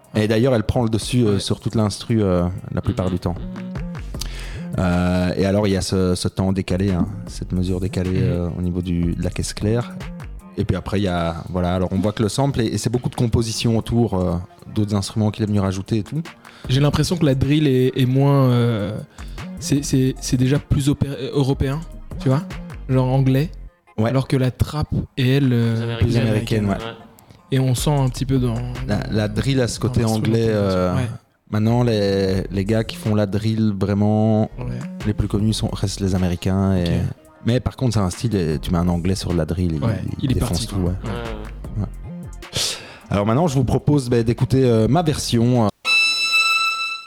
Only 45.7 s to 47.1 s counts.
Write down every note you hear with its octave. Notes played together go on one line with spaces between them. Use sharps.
E6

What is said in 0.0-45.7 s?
Et d'ailleurs, elle prend le dessus euh, sur toute l'instru euh, la plupart du temps. Euh, et alors, il y a ce, ce temps décalé, hein, cette mesure décalée euh, au niveau du, de la caisse claire. Et puis après, il y a. Voilà, alors on voit que le sample, et, et c'est beaucoup de compositions autour euh, d'autres instruments qu'il est venu rajouter et tout. J'ai l'impression que la drill est, est moins. euh, c'est- c'est c'est déjà plus opé- européen, tu vois Genre anglais. Ouais. Alors que la trappe est elle. euh, Plus américaine, ouais. Et on sent un petit peu dans. La, la drill a ce côté anglais. euh, Ouais. Maintenant, les, les gars qui font la drill vraiment Ouais. les plus connus sont, restent les américains. Et... Mais par contre, c'est un style, tu mets un anglais sur la drill, il, il est parti, tout. Ouais. Alors maintenant, je vous propose bah, d'écouter euh, ma version.